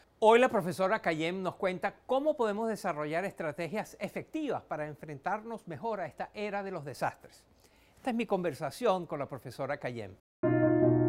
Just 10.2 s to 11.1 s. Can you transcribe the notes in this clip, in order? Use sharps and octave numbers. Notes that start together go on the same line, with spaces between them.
B2 D#4 F4
D#4 F4
B2 D#4 F4